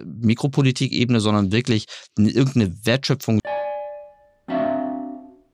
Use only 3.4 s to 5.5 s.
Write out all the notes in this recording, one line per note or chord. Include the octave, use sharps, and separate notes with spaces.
D5 G#5
C4 D4 F#4 E5 F5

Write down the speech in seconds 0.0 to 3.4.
Mikropolitik-Ebene, sondern wirklich irgendeine Wertschöpfung